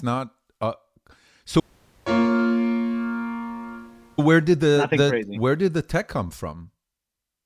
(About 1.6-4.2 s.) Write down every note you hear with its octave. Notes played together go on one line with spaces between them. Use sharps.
A#3 F4 C#5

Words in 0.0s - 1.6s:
not. Uh, so